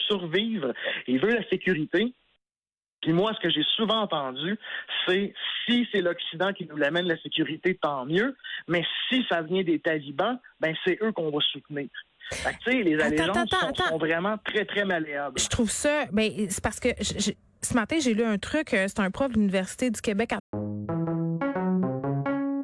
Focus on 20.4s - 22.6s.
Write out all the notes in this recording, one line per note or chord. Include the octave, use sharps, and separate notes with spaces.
G#2
E3
E3
C#4
F#3
C3
C#3
C#4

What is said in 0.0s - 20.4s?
survivre et veut la sécurité. Puis moi, ce que j'ai souvent entendu, c'est si c'est l'Occident qui nous l'amène la sécurité, tant mieux. Mais si ça vient des talibans, ben c'est eux qu'on va soutenir. Fait que, tu sais, les Attends, allégeances attends, sont, attends. sont vraiment très, très malléables. Je trouve ça, ben c'est parce que je- je- ce matin j'ai lu un truc, euh, c'est un prof de l'université du Québec à